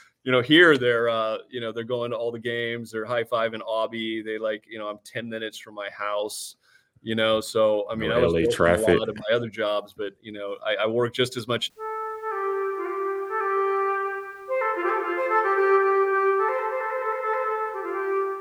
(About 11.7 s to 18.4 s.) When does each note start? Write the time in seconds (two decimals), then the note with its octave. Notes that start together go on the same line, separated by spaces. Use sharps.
11.77 A4
12.20 A4
12.31 G4
12.77 F4
12.85 G4
13.28 A4
13.40 G4
14.48 C5
14.61 A4
14.75 F4
14.84 G4
14.89 A4
15.02 F4
15.16 C5
15.29 A4
15.43 G4
15.57 G4
15.84 G4
16.11 G4
16.38 A4
16.48 C5
16.59 A4
16.70 C5
16.80 A4
16.90 C5
17.02 A4
17.12 C5
17.22 A4
17.33 C5
17.44 A4
17.73 G4
17.83 F4
17.92 G4